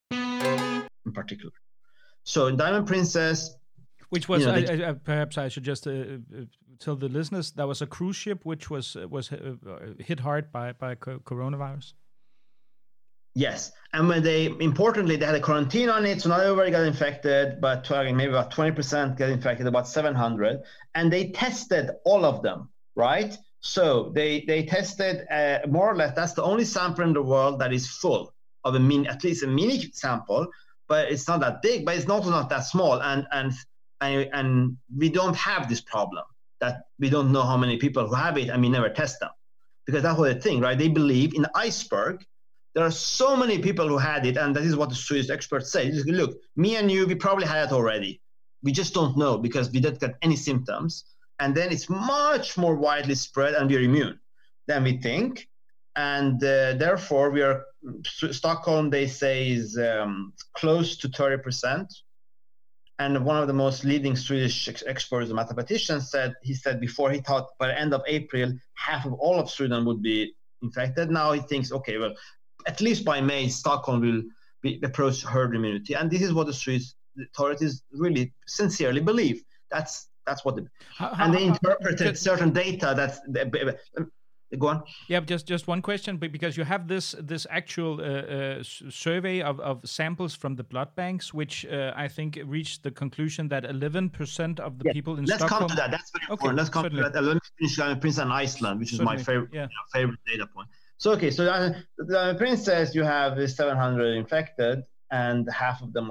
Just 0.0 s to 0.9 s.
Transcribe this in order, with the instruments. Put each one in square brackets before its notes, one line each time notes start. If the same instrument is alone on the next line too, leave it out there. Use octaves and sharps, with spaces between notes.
[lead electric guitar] B3
[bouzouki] C3 C4
G#4